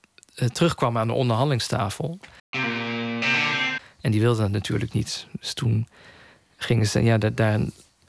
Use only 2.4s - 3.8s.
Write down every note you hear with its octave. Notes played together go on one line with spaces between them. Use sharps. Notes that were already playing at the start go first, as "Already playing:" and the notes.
C3
A#2
C3
D3
C4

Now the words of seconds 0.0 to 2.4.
uh, terugkwam aan de onderhandelingstafel.